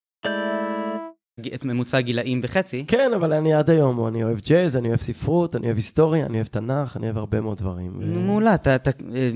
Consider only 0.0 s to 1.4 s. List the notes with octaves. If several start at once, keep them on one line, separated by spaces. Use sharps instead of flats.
G#3 A3 E4 D5 G6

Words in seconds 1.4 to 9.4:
את ממוצע הגילאים בחצי, כן, אבל אני עד היום, אני אוהב ג'אז, אני אוהב ספרות, אני אוהב היסטוריה, אני אוהב תנ"ך, אני אוהב הרבה מאוד דברים. מעולה, אתה אתה,